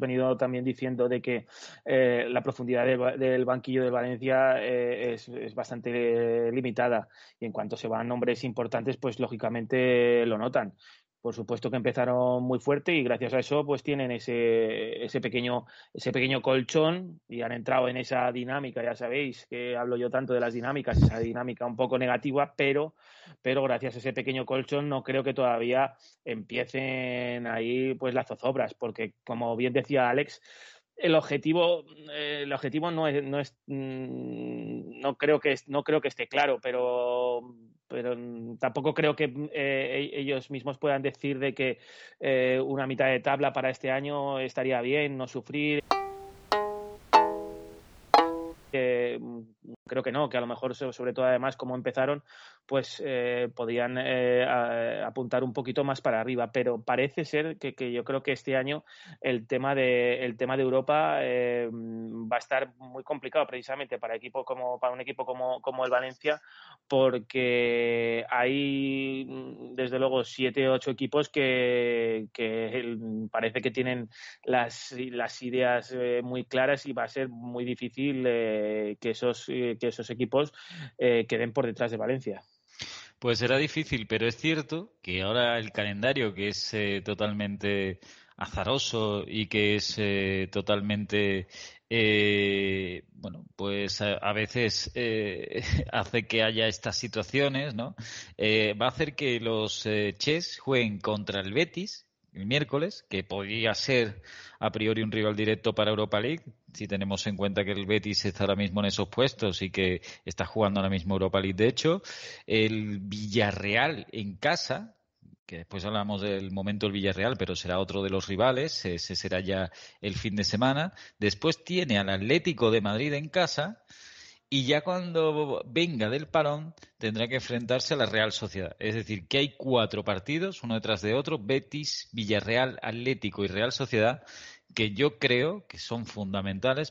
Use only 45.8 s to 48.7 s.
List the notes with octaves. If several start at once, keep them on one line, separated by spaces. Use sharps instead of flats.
G4
G#3
E3 G#3 A5
E3 G#5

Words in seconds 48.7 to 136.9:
Eh, creo que no, que a lo mejor, sobre todo además, como empezaron, pues podían apuntar un poquito más para arriba. Pero parece ser que, que, yo creo que este año el tema de, el tema de Europa va a estar muy complicado precisamente para, equipo como, para un equipo como, como el Valencia, porque hay, desde luego, siete ocho equipos que, parece que tienen las, las ideas eh, muy claras y va a ser muy difícil eh, que, esos, eh, que esos equipos queden por detrás de Valencia. Pues será difícil, pero es cierto que ahora el calendario, que es totalmente azaroso y que es totalmente eh, bueno, pues a, veces eh, hace que haya estas situaciones, ¿no? Eh, va a hacer que los eh, Chess jueguen contra el Betis el miércoles, que podría ser a priori un rival directo para Europa League, si tenemos en cuenta que el Betis está ahora mismo en esos puestos y que está jugando ahora mismo Europa League. De hecho, el Villarreal en casa, que después hablamos del momento del Villarreal, pero será otro de los rivales, ese será ya el fin de semana. Después tiene al Atlético de Madrid en casa y ya cuando venga del parón tendrá que enfrentarse a la Real Sociedad. Es decir, que hay cuatro partidos, uno detrás de otro, Betis, Villarreal, Atlético y Real Sociedad, que yo creo que son fundamentales